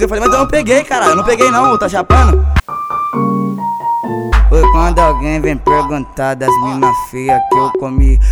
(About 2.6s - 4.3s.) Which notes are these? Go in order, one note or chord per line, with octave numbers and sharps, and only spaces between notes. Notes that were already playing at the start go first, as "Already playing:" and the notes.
D6
D6
C#3 G3 A#3 C#6
A#5
A#5
A#2 A3 A5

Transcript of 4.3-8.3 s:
Foi quando alguém vem perguntar das mina feias que eu comi.